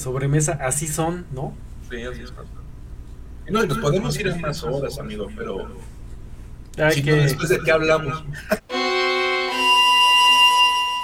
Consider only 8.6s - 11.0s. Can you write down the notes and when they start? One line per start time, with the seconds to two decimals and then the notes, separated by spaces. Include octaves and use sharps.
8.71 C4 F#4
9.51 B5 F7